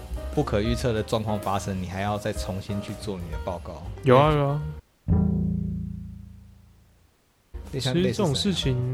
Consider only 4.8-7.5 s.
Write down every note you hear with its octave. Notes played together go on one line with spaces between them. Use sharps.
A1 E2 G3